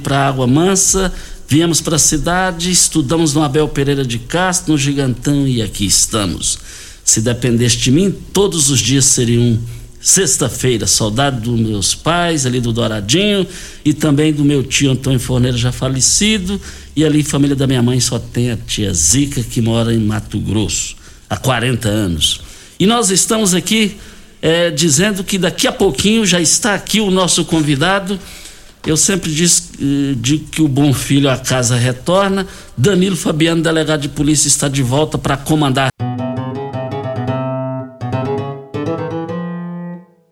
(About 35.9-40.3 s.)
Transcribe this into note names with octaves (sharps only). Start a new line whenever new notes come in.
B2
C3
C3
C#3
C3
C#3
C3
B2
C3
B2
C3
C#3
C#3
D3
E3
D#3
E3
F3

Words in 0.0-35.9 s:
para Água Mansa, Viemos para a cidade, estudamos no Abel Pereira de Castro, no Gigantão e aqui estamos. Se dependesse de mim, todos os dias seriam sexta-feira. Saudade dos meus pais, ali do Douradinho, e também do meu tio Antônio Forneiro, já falecido. E ali, família da minha mãe, só tem a tia Zica, que mora em Mato Grosso, há 40 anos. E nós estamos aqui é, dizendo que daqui a pouquinho já está aqui o nosso convidado eu sempre disse, eh, digo que o bom filho a casa retorna. Danilo Fabiano, delegado de polícia, está de volta para comandar